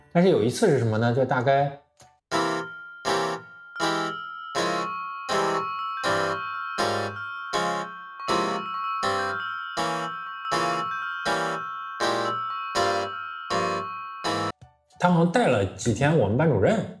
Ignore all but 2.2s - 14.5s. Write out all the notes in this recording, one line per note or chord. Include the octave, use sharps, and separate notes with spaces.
C3 E3 A#3 E4 F6
C3 E3 A#3 C#4 G4
F6
E3 G#3 E4 G4 E6
C#3 F3 G#3 E4 A#4 C#6
C#6
C2 C3 E3 G#3 C4 E6
E6
C#6
E6
G6
G2 E3 G3 C4 F6
C#6
F6
G#2 G3 C#4 F4 A#4 G6
F6
C#3 F3 G#3 C#4
C#6
C#2 C3 F3 A#3 E4 E6
E6
C#6
E6
G2 G3 C4 C#6
G6
F6
E6
E3 A#3 C#4 C#6
E6
C#6
E6
C#3 E3 A#3 F4 C#6
E6
G6
F6
E3 G3 A#3 C#4 G6
A#2 G#3 E4 G4 G6
E6
C#6
G2 G3 A#3 F4 C5 E6
E6
F6
G2 F3 A#3 C#6
G#2 E3 A#3 E4 E6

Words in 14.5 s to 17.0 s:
他好像带了几天我们班主任，